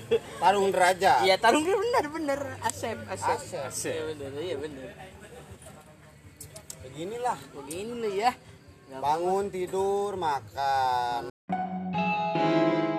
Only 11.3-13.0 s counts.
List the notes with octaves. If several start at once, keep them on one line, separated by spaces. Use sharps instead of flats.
F#2 F#5
F3 G#4 E5
D#3 E3 G#3 C#4 E4 F4 C5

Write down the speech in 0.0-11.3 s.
Tarung derajat. Iya tarung dia bener bener. Asep, asep. Asep. Asep. Iya bener, iya bener. Beginilah. Begini ya. bangun tidur makan